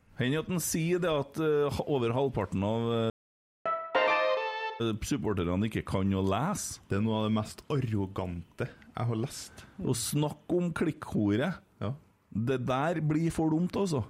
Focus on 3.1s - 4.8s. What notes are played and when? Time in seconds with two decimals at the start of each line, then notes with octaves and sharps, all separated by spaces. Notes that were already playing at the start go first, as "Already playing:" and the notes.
3.66 E5
3.95 D#4 A4 C5 F5 A#5
4.08 C5 D#5 A5 D6
4.37 A4